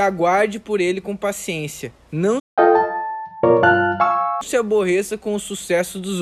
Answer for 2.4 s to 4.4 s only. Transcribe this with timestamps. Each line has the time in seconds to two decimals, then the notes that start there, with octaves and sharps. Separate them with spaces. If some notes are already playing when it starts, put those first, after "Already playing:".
2.58 F4 A4 D#5 F5 G5
2.75 A5
3.43 B2 F4 A#4 C#5 D5
3.63 G2 F4 F5 A5 F6 F#6
4.00 F5 G#5 C#6 E6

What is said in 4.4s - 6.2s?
se aborreça com o sucesso dos